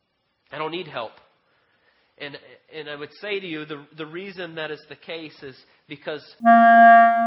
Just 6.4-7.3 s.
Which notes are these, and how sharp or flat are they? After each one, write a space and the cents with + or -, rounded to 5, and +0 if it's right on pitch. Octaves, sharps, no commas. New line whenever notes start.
A#3 -15